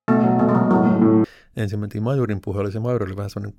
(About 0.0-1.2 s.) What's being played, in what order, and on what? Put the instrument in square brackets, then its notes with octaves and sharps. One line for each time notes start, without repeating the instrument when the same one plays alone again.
[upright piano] B2 [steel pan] A3
[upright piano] F#3
[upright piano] B2 [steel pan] A3
[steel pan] G#3
[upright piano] B2 [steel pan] F#3
[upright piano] A2 [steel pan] F#3
[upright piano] A2
A2